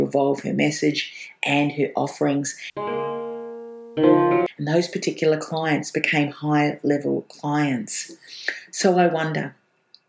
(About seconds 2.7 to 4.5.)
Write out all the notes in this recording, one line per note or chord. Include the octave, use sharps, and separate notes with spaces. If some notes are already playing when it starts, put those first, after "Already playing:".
G#3
A#3
D#3
F3
F#3